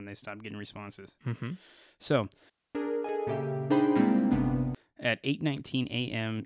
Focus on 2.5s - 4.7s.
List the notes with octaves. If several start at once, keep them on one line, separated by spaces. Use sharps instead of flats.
D4 G#4 A#4
G#4 A4 D#5 G#5
A#2 C#3 G4 E5
D4 D#4 G#4 C5 G5 B5
A#2 G3 G#3 A#3 C4 E4
G1 C3 B3 D4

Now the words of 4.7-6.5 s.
at 8:19 a.m.